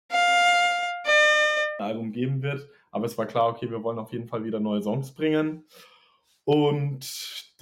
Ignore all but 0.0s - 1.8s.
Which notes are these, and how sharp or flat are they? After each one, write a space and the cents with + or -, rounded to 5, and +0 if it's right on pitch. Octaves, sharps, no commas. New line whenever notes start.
F5 +15
D5 +45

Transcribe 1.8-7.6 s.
Album geben wird. Aber es war klar, okay, wir wollen auf jeden Fall wieder neue Songs bringen. Und